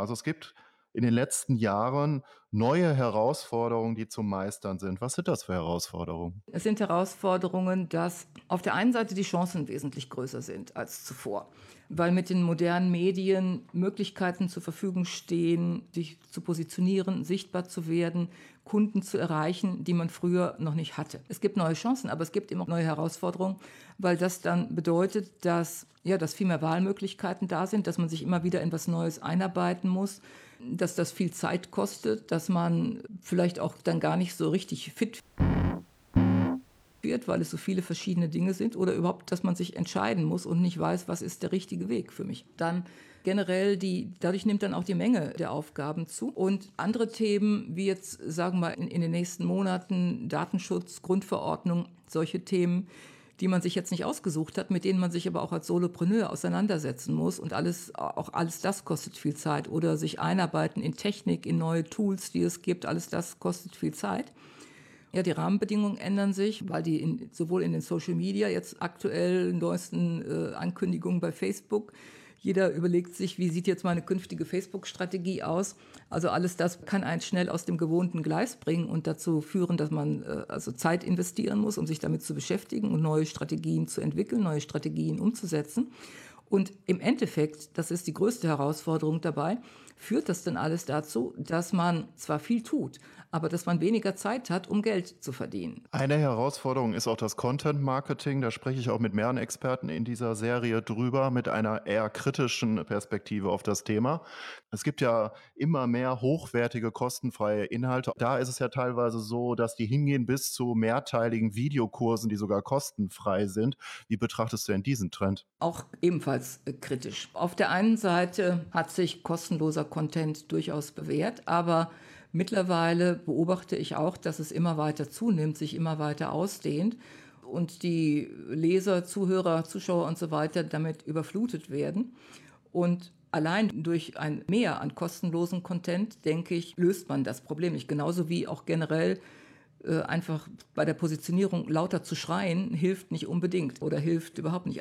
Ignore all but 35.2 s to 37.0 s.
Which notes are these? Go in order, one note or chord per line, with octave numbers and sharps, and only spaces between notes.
F#1 F2 C#3
G#2 F#3 C4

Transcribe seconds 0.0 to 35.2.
Also es gibt in den letzten Jahren neue Herausforderungen, die zu meistern sind. Was sind das für Herausforderungen? Es sind Herausforderungen, dass auf der einen Seite die Chancen wesentlich größer sind als zuvor, weil mit den modernen Medien Möglichkeiten zur Verfügung stehen, sich zu positionieren, sichtbar zu werden, Kunden zu erreichen, die man früher noch nicht hatte. Es gibt neue Chancen, aber es gibt immer neue Herausforderungen, weil das dann bedeutet, dass ja, dass viel mehr Wahlmöglichkeiten da sind, dass man sich immer wieder in was Neues einarbeiten muss, dass das viel Zeit kostet, dass man vielleicht auch dann gar nicht so richtig fit